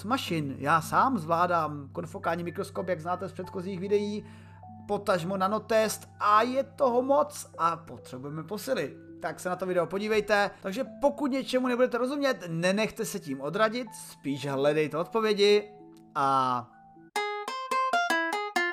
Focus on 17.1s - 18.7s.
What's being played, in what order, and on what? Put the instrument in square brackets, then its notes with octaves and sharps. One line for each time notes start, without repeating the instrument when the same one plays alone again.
[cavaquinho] G#4
C5
C5
F5
E4
G#4
F4